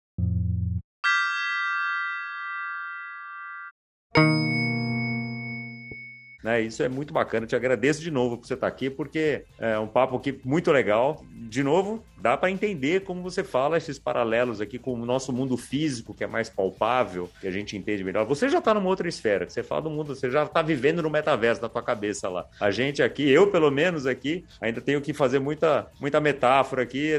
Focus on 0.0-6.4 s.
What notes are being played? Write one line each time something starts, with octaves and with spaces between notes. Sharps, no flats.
F2 A2 F3
D6 F6 G6 G#6 B6
B2 D#3 A#3 A#4 C#7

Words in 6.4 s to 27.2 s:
Né? Isso é muito bacana. Eu te agradeço de novo por você estar aqui, porque é um papo aqui muito legal. De novo, dá para entender como você fala esses paralelos aqui com o nosso mundo físico, que é mais palpável, que a gente entende melhor. Você já está numa outra esfera, você fala do mundo, você já está vivendo no metaverso da tua cabeça lá. A gente aqui, eu pelo menos aqui, ainda tenho que fazer muita, muita metáfora aqui